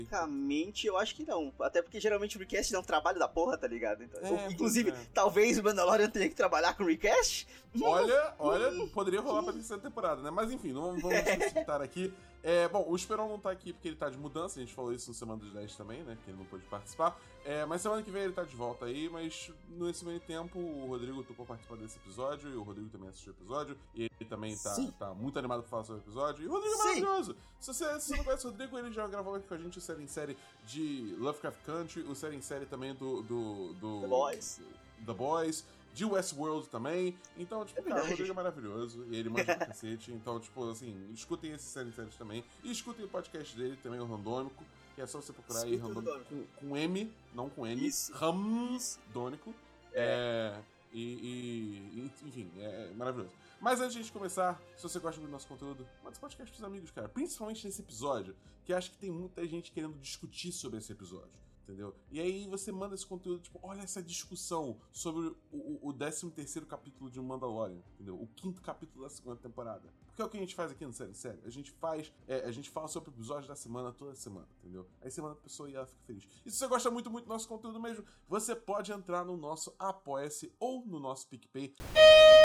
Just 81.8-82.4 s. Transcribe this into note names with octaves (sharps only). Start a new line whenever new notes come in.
D#5